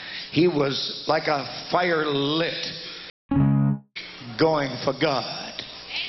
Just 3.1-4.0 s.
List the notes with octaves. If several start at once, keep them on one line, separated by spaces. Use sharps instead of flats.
C#3 G#3 C#4